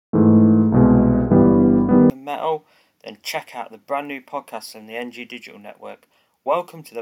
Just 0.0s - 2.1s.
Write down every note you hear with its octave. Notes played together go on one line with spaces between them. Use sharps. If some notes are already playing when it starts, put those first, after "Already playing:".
G#2 E3 A3
C2 B2 G#3
G1 G2 E3 G3 B3
D#3 G3 B3